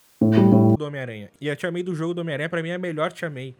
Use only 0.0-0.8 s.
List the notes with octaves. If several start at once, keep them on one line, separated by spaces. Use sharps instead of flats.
A2
G3
A2